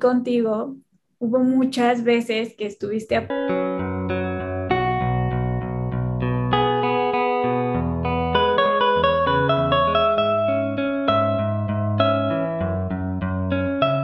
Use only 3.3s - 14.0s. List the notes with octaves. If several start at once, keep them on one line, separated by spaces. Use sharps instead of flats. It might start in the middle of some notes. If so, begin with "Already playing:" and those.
Already playing: C#4 B4
F#3
F#2
F#3
F#2
B1 F#4
B1
B1
B1
B1
B2
B3 G#4
B3
B3
B2
E2
B3
G#3 B4
C#5
G#3
B4
E2
C#5
C#3 B4
E5
E2
C#5
G#3
E5
G#2 E5
C#4
C#4
G#2 E5
G#2
G#2
C#4 E5
E3
F#2
F#2
F#2
C#4
C#3 E5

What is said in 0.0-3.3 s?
contigo, hubo muchas veces que estuviste a